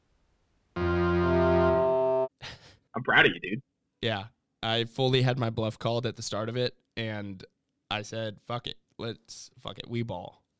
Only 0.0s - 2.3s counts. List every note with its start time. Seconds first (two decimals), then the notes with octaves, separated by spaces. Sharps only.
0.76 F2
1.21 C3